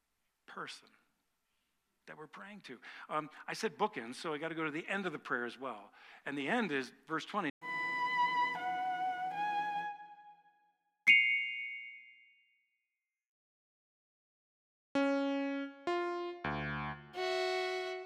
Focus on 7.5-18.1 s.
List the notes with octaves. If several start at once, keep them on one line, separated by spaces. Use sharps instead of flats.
B5
F#5
G#5
C7 C#7 D#7 F7
C#4
F4
D2
F#4 E5